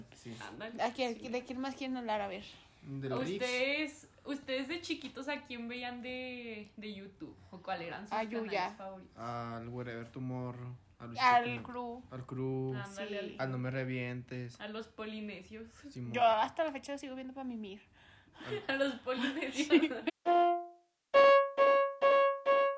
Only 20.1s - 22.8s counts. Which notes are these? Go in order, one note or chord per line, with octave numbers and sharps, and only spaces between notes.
F4
C#5
C#5
C#5
C#5